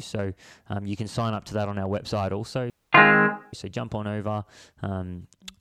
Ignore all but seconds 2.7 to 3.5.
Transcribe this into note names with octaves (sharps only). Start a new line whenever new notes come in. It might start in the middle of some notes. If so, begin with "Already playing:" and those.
D#3 G#3 C4 F4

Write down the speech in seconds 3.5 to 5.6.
So jump on over um,